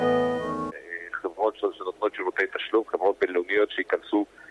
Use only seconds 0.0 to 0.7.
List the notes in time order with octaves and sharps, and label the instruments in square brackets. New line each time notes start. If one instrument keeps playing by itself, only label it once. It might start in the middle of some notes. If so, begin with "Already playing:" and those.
Already playing: [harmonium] A2 E3 B3 B4 D#5
E2 D#3 A3 C#4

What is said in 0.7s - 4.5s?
לחברות שנותנות שירותי תשלום, חברות בינלאומיות שייכנסו